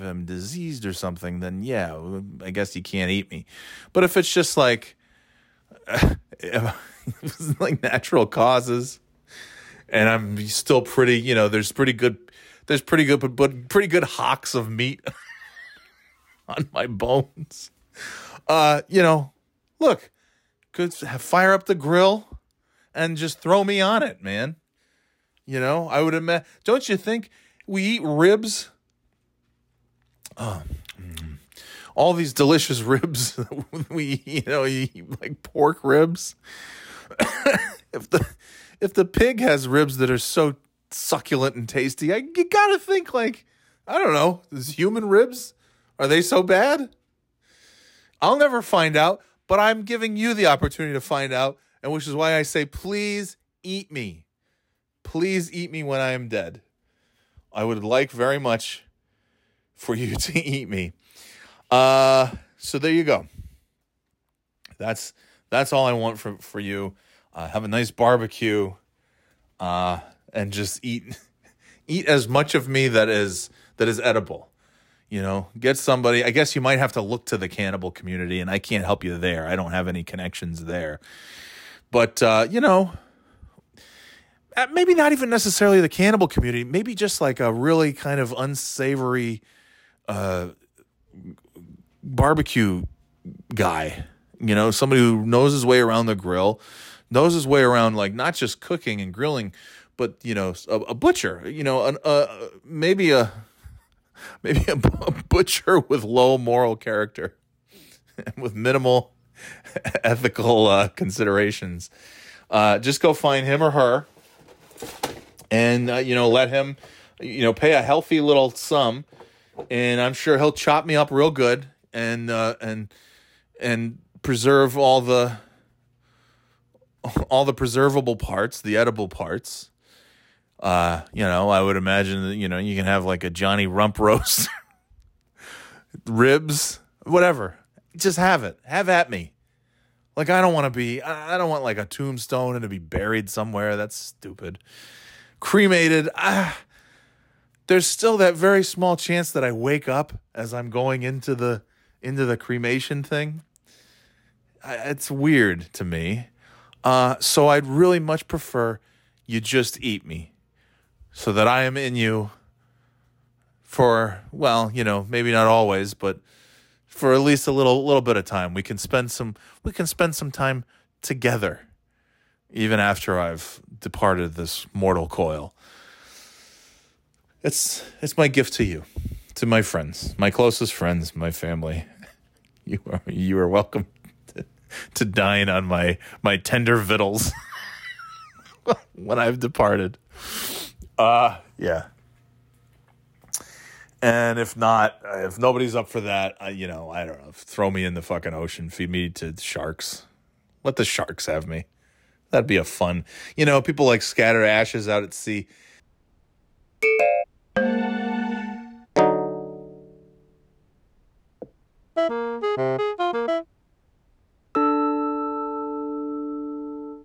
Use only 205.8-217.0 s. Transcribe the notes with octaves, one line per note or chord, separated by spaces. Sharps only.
A4 C#7 D7 E7
C5 D5 F5 D#7 E7
G#3 A#3 C5 F#5 A5
D3 F#3 D#4
E4
A#3
G#4
C3
G#4
F4
A#3
E4
D4 A4 E6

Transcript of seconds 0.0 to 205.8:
I'm diseased or something, then yeah, I guess you can't eat me. But if it's just like like natural causes, and I'm still pretty, you know, there's pretty good, there's pretty good, but, but pretty good hocks of meat on my bones. Uh, you know, look, could fire up the grill and just throw me on it, man. You know, I would imagine. Don't you think? we eat ribs. Oh, all these delicious ribs. we, you know, eat like pork ribs. if the if the pig has ribs that are so succulent and tasty, I you gotta think like I don't know. Is human ribs are they so bad? I'll never find out, but I'm giving you the opportunity to find out, and which is why I say, please eat me. Please eat me when I am dead. I would like very much for you to eat me. Uh, so there you go. That's that's all I want for for you. Uh, have a nice barbecue, uh, and just eat eat as much of me that is that is edible. You know, get somebody. I guess you might have to look to the cannibal community, and I can't help you there. I don't have any connections there. But uh, you know, uh, maybe not even necessarily the cannibal community, maybe just like a really kind of unsavory uh, barbecue guy, you know, somebody who knows his way around the grill, knows his way around like not just cooking and grilling, but you know, a, a butcher, you know, an, uh, maybe a maybe a, a butcher with low moral character, with minimal ethical uh, considerations. Uh, just go find him or her and uh, you know let him you know pay a healthy little sum and i'm sure he'll chop me up real good and uh, and and preserve all the all the preservable parts the edible parts uh you know i would imagine that you know you can have like a johnny rump roast ribs whatever just have it have at me like I don't want to be I don't want like a tombstone and to be buried somewhere. That's stupid. Cremated, ah, there's still that very small chance that I wake up as I'm going into the into the cremation thing. It's weird to me. Uh, so I'd really much prefer you just eat me so that I am in you for well, you know, maybe not always, but for at least a little little bit of time. We can spend some we can spend some time together even after I've departed this mortal coil. It's it's my gift to you, to my friends, my closest friends, my family. You are you are welcome to, dine on my my tender victuals when I've departed. Uh yeah. And if not, if nobody's up for that, uh, you know, I don't know. Throw me in the fucking ocean, feed me to sharks. Let the sharks have me. That'd be a fun. You know, people like scatter ashes out at sea.